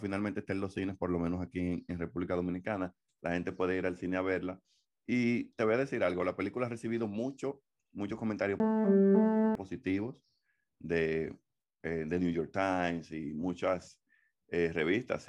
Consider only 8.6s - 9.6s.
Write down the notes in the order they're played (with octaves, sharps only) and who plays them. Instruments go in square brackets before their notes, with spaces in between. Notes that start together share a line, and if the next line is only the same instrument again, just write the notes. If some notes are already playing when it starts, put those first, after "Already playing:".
Already playing: [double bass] A3
G3
A3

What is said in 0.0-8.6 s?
finalmente está en los cines, por lo menos aquí en, en, República Dominicana, la gente puede ir al cine a verla. Y te voy a decir algo, la película ha recibido mucho, muchos comentarios